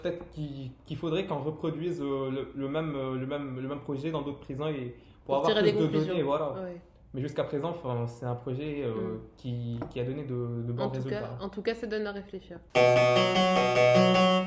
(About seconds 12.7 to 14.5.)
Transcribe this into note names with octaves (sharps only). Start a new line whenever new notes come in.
B2
B2
F#3
F#3
B2
B2
F#3
F#3